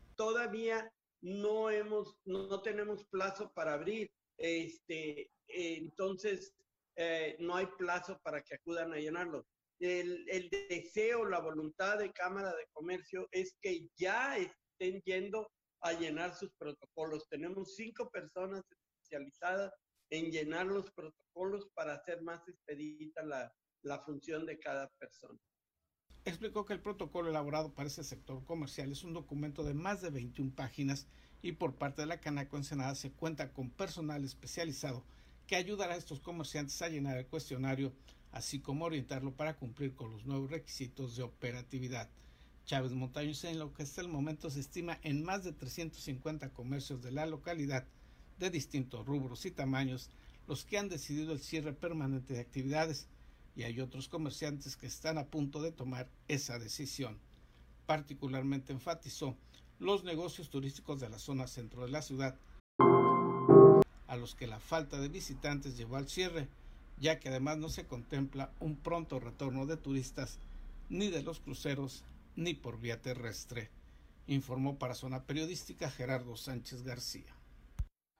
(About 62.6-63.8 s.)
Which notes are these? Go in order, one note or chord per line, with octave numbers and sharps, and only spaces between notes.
C3 F3 A#3 C6
C3 D#3 G3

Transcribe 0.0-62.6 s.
Todavía no hemos, no tenemos plazo para abrir este, entonces eh, no hay plazo para que acudan a llenarlo. El, deseo, la voluntad de Cámara de Comercio es que ya estén yendo a llenar sus protocolos. Tenemos cinco personas especializadas en llenar los protocolos para hacer más expedita la, la función de cada persona. Explicó que el protocolo elaborado para ese sector comercial es un documento de más de 21 páginas y por parte de la Canaco Ensenada se cuenta con personal especializado que ayudará a estos comerciantes a llenar el cuestionario, así como orientarlo para cumplir con los nuevos requisitos de operatividad. Chávez Montaño en lo que hasta el momento se estima en más de 350 comercios de la localidad de distintos rubros y tamaños los que han decidido el cierre permanente de actividades y hay otros comerciantes que están a punto de tomar esa decisión. Particularmente enfatizó los negocios turísticos de la zona centro de la ciudad,